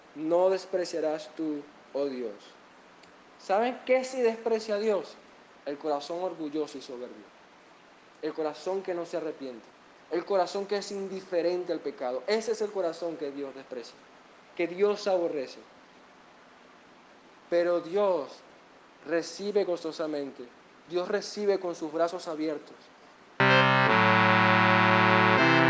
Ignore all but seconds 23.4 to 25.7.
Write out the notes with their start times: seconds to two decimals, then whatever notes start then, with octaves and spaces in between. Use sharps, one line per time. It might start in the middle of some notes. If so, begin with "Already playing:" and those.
Already playing: C3 G3
23.49 C5
23.86 A2 F#3
25.36 C3 E3 C5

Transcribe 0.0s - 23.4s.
no despreciarás tú, oh Dios. ¿Saben qué si desprecia a Dios? El corazón orgulloso y soberbio. El corazón que no se arrepiente. El corazón que es indiferente al pecado. Ese es el corazón que Dios desprecia. Que Dios aborrece. Pero Dios recibe gozosamente. Dios recibe con sus brazos abiertos